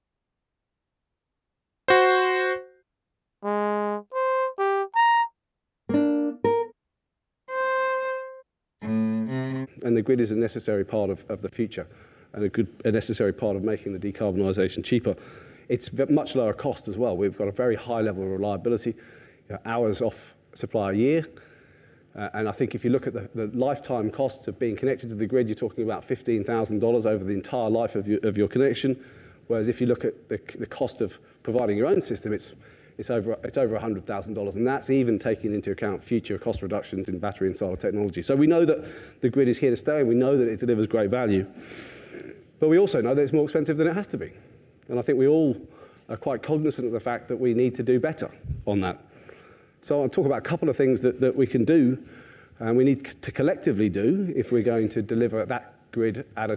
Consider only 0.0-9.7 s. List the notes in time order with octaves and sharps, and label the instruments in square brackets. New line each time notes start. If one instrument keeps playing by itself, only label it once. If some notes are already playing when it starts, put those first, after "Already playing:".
[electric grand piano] F#4 C5
[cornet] G#3
C5
G4
A#5
[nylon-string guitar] A#3 D4
A#4
[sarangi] C5
[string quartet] A2
C3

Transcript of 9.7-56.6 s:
and the grid is a necessary part of, of the future and a, good, a necessary part of making the decarbonisation cheaper. It's much lower cost as well. We've got a very high level of reliability, you know, hours off supply a year. Uh, and I think if you look at the, the, lifetime costs of being connected to the grid, you're talking about $15,000 over the entire life of your, of your connection. Whereas if you look at the, the cost of providing your own system, it's it's over, it's over $100,000, and that's even taking into account future cost reductions in battery and solar technology. So we know that the grid is here to stay, and we know that it delivers great value. But we also know that it's more expensive than it has to be. And I think we all are quite cognizant of the fact that we need to do better on that. So I'll talk about a couple of things that, that we can do and we need to collectively do if we're going to deliver that grid at a